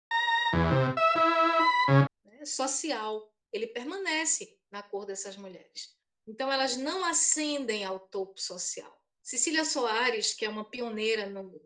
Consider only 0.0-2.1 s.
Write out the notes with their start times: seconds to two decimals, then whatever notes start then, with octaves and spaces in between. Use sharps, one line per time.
0.11 A#5
0.53 E2
0.71 C3
0.97 E5
1.16 E4
1.60 B5
1.88 C#3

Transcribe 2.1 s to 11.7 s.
né, social. Ele permanece na cor dessas mulheres. Então, elas não ascendem ao topo social. Cecília Soares, que é uma pioneira no,